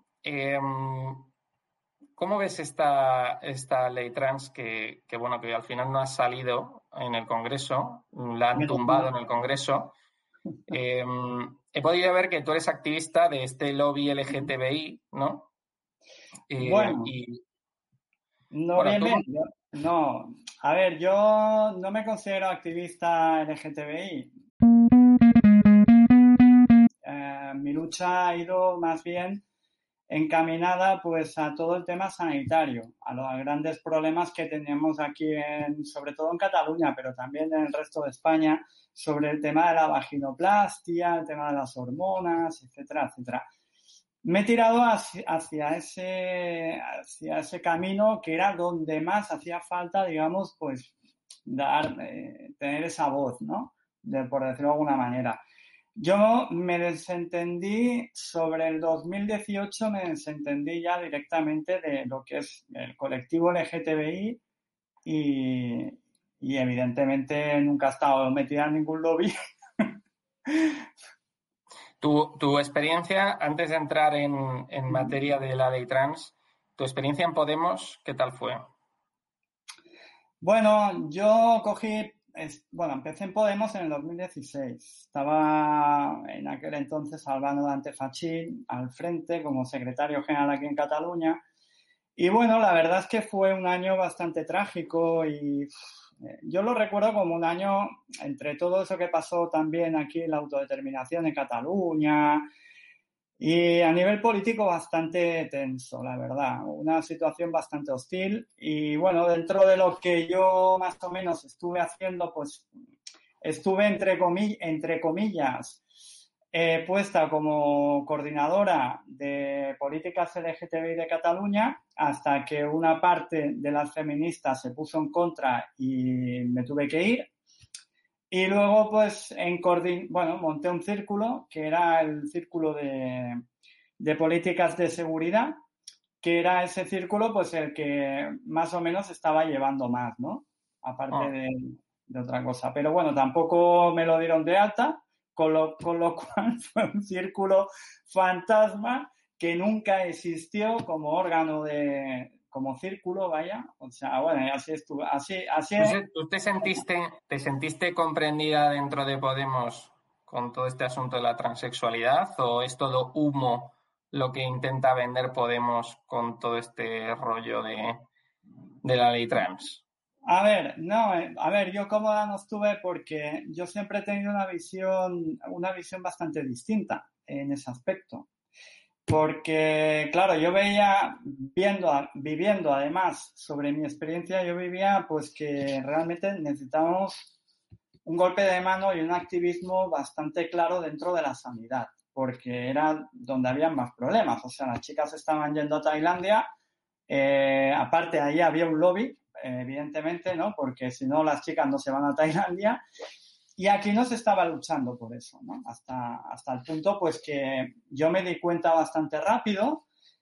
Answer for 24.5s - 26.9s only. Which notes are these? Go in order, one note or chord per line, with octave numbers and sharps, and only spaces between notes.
A#3
B3
A#3
A#3
G#3
G#3
A#3
B3
B3
A#3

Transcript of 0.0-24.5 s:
eh, ¿Cómo ves esta, esta ley trans que, bueno, que al final no ha salido en el Congreso, la han tumbado en el Congreso? Em, he podido ver que tú eres activista de este lobby LGTBI, ¿no? Eh, bueno, no, no, a ver, yo no me considero activista LGTBI.